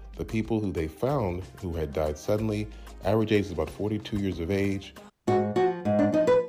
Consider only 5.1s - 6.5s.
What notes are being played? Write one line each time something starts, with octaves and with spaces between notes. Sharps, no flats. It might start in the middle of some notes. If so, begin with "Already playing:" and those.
G#2 F#4
F3 F#4
G#2
D4
F3 D#4
B4